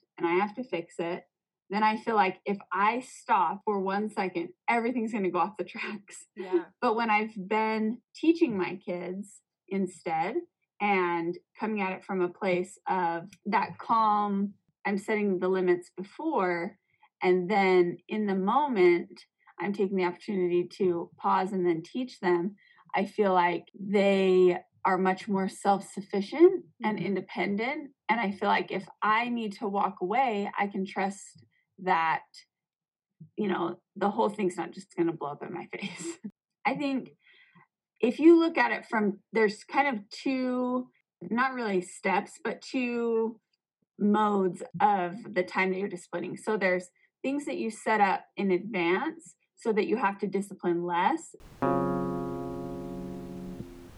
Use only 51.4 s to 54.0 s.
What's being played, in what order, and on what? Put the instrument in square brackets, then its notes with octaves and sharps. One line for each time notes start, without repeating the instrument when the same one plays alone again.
[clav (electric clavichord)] C#3 [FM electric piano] F#3 [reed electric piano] C4 F4